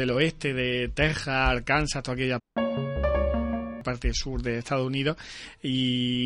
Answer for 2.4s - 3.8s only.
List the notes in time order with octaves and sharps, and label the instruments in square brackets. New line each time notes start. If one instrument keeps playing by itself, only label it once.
[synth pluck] A#3 [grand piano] C#5
[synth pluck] C#3
C#2
[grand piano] D5
[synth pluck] C#2 [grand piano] C#5
[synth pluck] A#3
A#3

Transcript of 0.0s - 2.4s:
del oeste, de Texas, Arkansas, toda aquella